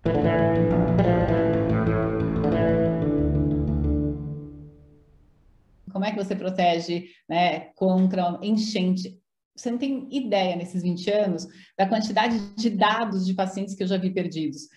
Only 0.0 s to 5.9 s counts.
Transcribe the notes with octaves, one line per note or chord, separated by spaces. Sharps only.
A2 E3
D3
A2 E3
A2
A#1
A#1
A#1
G3
A2 F3
A2
E3
A1
A1
A2
A2
A1
A1
A2
D3
A1 E3
A2
A1
D3
D2
D3
D2
D2
D3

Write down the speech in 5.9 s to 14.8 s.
Como é que você protege né, contra enchente? Você não tem ideia nesses 20 anos da quantidade de dados de pacientes que eu já vi perdidos.